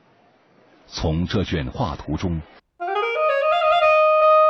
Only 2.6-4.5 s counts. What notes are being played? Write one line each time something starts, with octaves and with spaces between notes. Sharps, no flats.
F4
G4
G#4
A#4
D#5
C#5
D#5
F5
D#5
F5
D#5
D#5